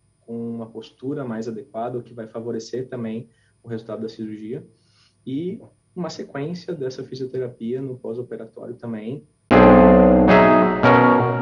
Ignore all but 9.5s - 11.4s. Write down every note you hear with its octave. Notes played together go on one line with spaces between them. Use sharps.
B1 C4 D4 G#4 C5 D5
F#3 D#4 G#4 E5
B2 C#4 A#4